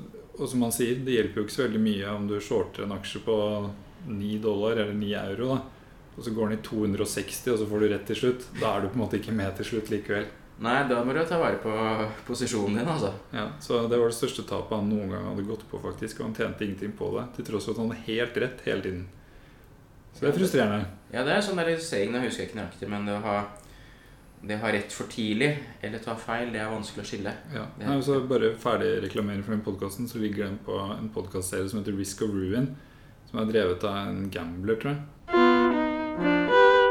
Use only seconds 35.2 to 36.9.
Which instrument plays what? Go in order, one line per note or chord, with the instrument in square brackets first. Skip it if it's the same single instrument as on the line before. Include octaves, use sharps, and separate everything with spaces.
[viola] B3 F4
D#4
F3 D4
G4 B4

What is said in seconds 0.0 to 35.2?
og som han sier, det hjelper jo ikke så veldig mye om du shorter en aksje på 9 dollar eller 9 euro. da. Og så går den i 260, og så får du rett til slutt. Da er du på en måte ikke med til slutt likevel. Nei, da må du ta vare på posisjonen din, altså. Ja, Så det var det største tapet han noen gang hadde gått på, faktisk. Og han tjente ingenting på det, til tross for at han hadde helt rett hele tiden. Så det er frustrerende. Ja, det er sånn der saying, nå husker jeg ikke nøyaktig, men det å ha det å ha rett for tidlig eller ta feil, det er vanskelig å skille. Ja. Nei, så bare ferdig reklamering for den podkasten, så ligger den på en podkastserie som heter Risk of Ruin. Som er drevet av en gambler, tror jeg.